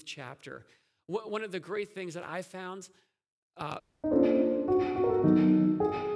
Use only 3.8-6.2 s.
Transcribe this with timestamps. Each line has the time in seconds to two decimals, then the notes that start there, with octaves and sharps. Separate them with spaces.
4.04 D#4
4.11 A#3 C#4 D4 F4 A4 C5
4.68 F#4
4.81 F#4
4.96 F#4
5.04 A#4
5.09 A4
5.24 D#3 F#3 B3 D#4
5.80 G#4